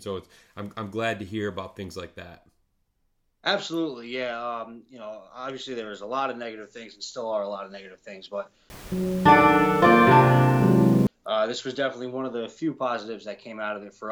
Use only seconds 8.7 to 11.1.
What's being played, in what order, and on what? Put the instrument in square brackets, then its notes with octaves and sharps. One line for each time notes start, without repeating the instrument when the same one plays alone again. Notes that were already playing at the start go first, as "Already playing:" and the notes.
[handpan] F#3
[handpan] D#3 A4 F#5 [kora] D4 D5
[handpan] A#3 C5 [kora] F4 D5
[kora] C3 D4
[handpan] E3 F#3 G#3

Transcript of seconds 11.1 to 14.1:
uh, this was definitely one of the few positives that came out of it for